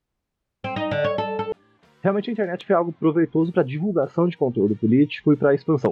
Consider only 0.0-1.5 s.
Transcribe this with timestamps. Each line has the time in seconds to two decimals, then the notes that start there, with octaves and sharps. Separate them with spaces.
0.64 C4
0.76 D#4
0.91 D3
1.04 C#5
1.18 A4
1.39 A4